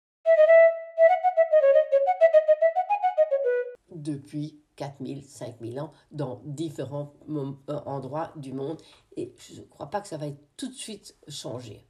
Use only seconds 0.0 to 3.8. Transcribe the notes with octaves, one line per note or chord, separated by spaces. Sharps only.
E5
D#5
E5
E5
F#5
F#5
E5
D#5
C#5
D#5
C#5
F#5
E5
D#5
D#5
E5
F#5
G#5
F#5
D#5
C#5
B4